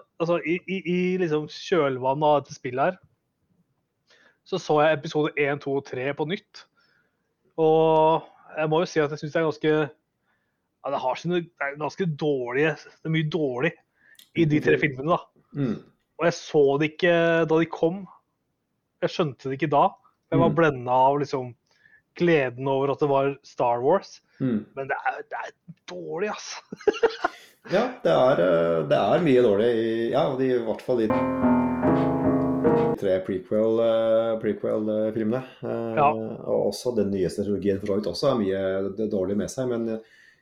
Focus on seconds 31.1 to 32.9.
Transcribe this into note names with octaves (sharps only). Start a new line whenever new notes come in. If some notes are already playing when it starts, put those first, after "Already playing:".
Already playing: E2 B2 C4
E2 B2
F2 C#3 E3
F2 C#3 E3
F2 C#3 E3 A#3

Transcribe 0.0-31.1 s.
altså, i, i, i liksom kjølvannet av dette spillet her, så så jeg episode 1, 2 og 3 på nytt. Og jeg må jo si at jeg syns det er ganske ja, Det har sine det er ganske dårlige Det er mye dårlig i de tre filmene, da. Mm. Og jeg så det ikke da de kom. Jeg skjønte det ikke da. Jeg var Mm. blenda av liksom gleden over at det var Star Wars. Mm. Men det er, det er dårlig, altså. Ja, det er, eh, det er mye dårlig i ja, de, i hvert fall de